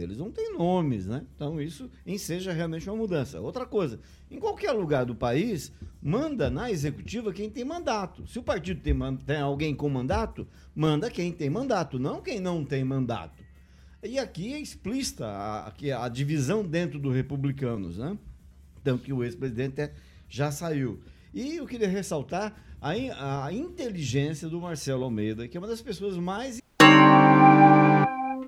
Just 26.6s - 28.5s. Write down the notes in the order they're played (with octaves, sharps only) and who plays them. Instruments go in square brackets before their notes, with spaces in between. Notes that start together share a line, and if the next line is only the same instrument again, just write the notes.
[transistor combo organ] D3 G3 [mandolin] C4 C#5 [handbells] D#4 [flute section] G5